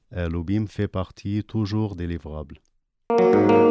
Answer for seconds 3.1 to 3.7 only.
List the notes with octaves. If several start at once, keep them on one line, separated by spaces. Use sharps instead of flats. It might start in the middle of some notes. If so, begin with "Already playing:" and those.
Already playing: A#3
F#3
G#2
A#3